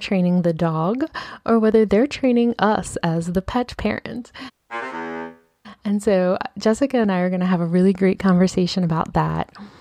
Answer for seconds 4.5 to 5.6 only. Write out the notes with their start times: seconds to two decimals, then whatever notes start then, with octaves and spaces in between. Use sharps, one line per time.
4.71 A#2
4.81 C3
4.91 E2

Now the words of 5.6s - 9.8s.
And so Jessica and I are going to have a really great conversation about that.